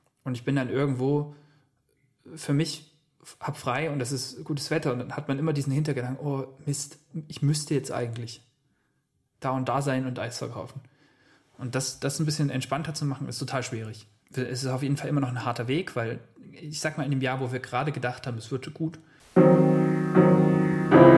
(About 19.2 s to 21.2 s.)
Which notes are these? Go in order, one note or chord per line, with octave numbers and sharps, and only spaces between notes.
D#3 F#3 C4
D#3 F#3 C4
C#2 C#3 E3 C4 D#4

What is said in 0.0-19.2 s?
und ich bin dann irgendwo für mich hab frei und das ist gutes Wetter und dann hat man immer diesen Hintergedanken, oh Mist, ich müsste jetzt eigentlich da und da sein und Eis verkaufen. Und das, das ein bisschen entspannter zu machen, ist total schwierig. Es ist auf jeden Fall immer noch ein harter Weg, weil ich sag mal, in dem Jahr, wo wir gerade gedacht haben, es wird gut,